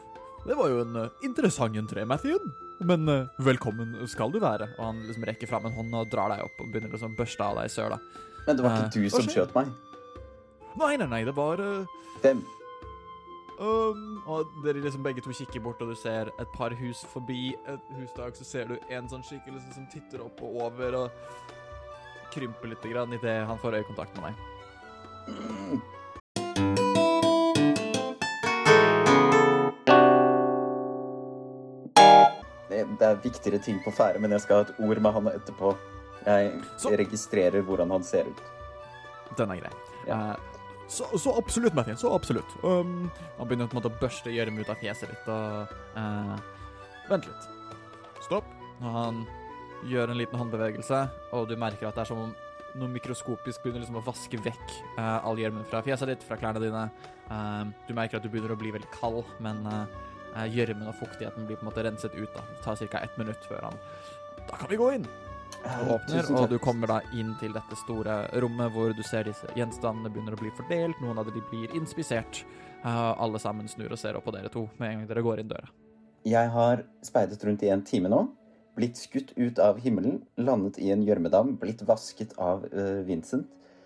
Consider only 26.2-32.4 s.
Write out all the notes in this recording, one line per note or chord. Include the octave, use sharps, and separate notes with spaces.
F4
G2
B4
E4
E4
D3
A3
C4
A5
A#3 F#4
A2 E3 G#3 D#4 F#4 A4
C#3 G#3 B3
A4
C3 D4 F#4
D#3 G3 F5 G#5